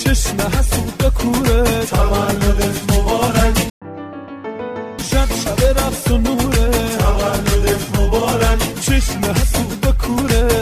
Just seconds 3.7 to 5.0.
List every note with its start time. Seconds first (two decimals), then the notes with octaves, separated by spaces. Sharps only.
3.82 G2 E3 G3
3.97 D4
4.13 C#4
4.28 C#4
4.44 A3 A4
4.59 B3 B4
4.76 A3 A4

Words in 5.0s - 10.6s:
شب شب رقص و نوره. تولدت مبارک. چشم حسود و کوره.